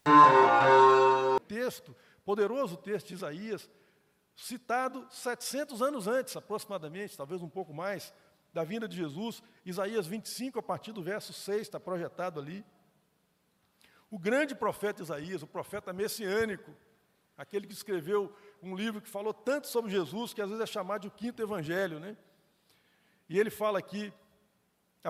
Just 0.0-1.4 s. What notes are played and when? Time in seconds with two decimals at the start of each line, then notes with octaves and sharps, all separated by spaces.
0.06 D3
0.24 C3
0.42 A#2
0.60 C3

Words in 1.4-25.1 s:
texto, poderoso texto de Isaías, citado 700 anos antes, aproximadamente, talvez um pouco mais, da vinda de Jesus. Isaías 25, a partir do verso 6, está projetado ali. O grande profeta Isaías, o profeta messiânico, aquele que escreveu um livro que falou tanto sobre Jesus, que às vezes é chamado de o quinto evangelho, né? E ele fala aqui, a